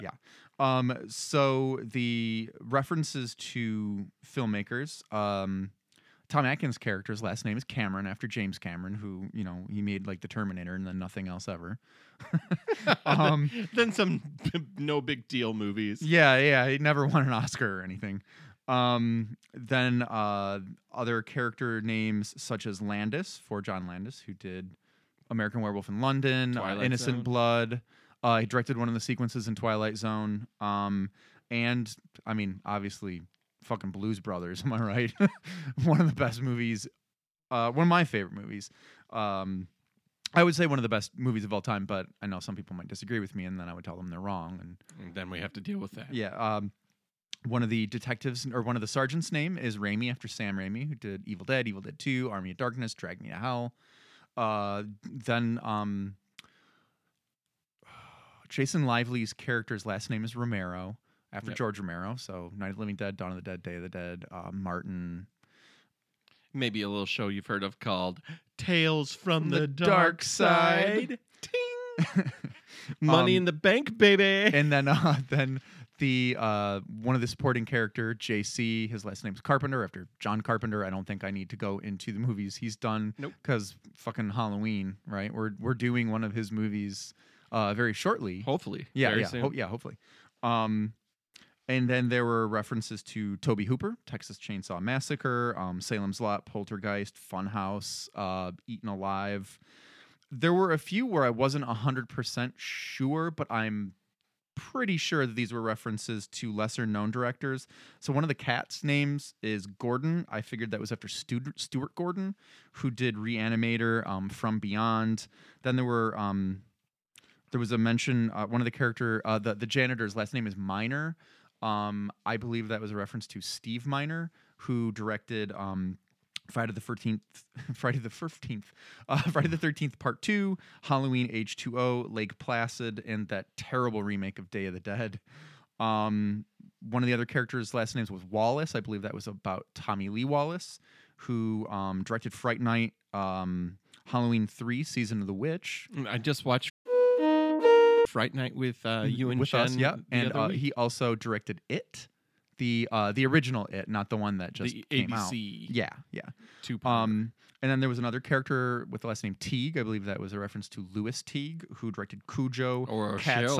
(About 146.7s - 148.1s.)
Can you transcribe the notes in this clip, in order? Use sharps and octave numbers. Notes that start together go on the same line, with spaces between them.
B4
D#4
A#4